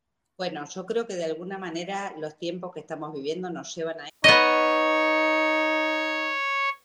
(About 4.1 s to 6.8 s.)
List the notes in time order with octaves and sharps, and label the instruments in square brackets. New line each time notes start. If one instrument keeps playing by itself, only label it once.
[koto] B3 D#5 [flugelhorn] D#4 [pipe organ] C#5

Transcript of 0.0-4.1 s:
Bueno, yo creo que de alguna manera los tiempos que estamos viviendo nos llevan a